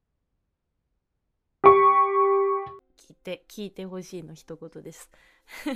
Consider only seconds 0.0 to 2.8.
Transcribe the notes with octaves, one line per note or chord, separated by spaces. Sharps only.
G4 C#6